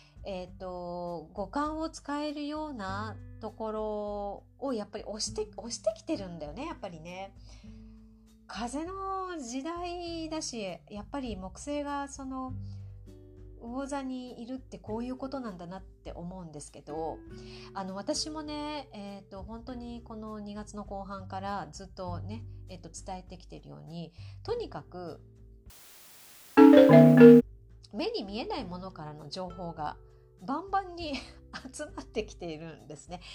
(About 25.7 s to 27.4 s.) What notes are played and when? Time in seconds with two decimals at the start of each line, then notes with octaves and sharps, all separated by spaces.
26.57 C#4 D#4 A4
26.73 C5 D5
26.89 D#3 B3 E5
27.18 B3 A#4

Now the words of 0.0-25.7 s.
えっ、ー、と、五感を使えるようなところをやっぱり押して、押してきてるんだよね、やっぱりね。風の時代だし、やっぱり木星がその、魚座にいるってこういうことなんだなって思うんですけど あの私もね、えーと、本当にこの2月の後半からずっとね、えーと、伝えてきてるようにとにかく